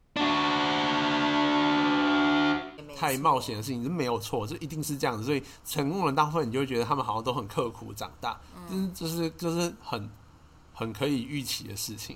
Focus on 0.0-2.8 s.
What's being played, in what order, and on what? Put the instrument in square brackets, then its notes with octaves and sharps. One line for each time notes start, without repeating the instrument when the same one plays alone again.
[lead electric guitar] D4 F#4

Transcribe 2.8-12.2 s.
太冒险的事情，是没有错，这一定是这样子。所以成功人大部分你就会觉得他们好像都很刻苦长大，嗯就是就是很很可以预期的事情。